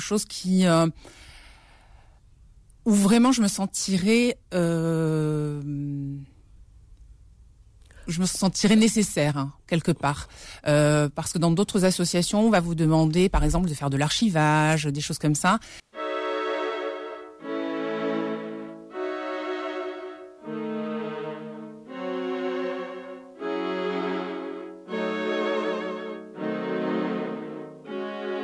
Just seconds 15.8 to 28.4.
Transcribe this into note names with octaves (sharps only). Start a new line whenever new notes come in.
D#4 F#4 A4 C#5 E5
E3 A3 C#4 E4 A4
D#4 F#4 C#5 E5
D#3 A3 D#4
F#3 C4 F#4 C#5
F#3 C#4 E4 G#4
F#3 A3 D#4 A4 C#5
D#3 F#3 A3 C4 D#4
G#3 C#4 F#4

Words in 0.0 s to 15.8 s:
chose qui où vraiment je me sentirais euh, je me sentirais nécessaire hein, quelque part. Euh, parce que dans d'autres associations on va vous demander par exemple de faire de l'archivage des choses comme ça.